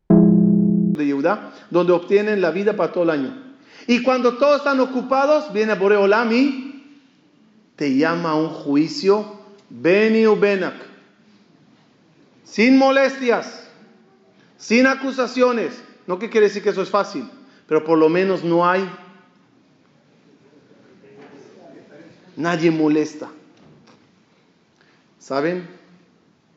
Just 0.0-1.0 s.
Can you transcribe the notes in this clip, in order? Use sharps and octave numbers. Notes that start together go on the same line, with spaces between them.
F3 G#3 E4